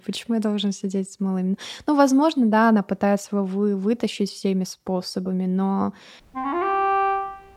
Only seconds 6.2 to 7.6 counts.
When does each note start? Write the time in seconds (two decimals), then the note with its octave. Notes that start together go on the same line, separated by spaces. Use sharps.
6.36 C4
6.45 C#4
6.53 F4
6.62 G4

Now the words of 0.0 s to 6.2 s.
Почему я должен сидеть с малыми? Ну, возможно, да, она пытается его вы, вытащить всеми способами, но